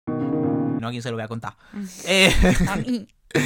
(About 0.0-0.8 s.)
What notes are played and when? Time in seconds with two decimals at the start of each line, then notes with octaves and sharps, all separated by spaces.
0.07 B2 D#3
0.21 C#3
0.32 D#3
0.43 A#2 C#3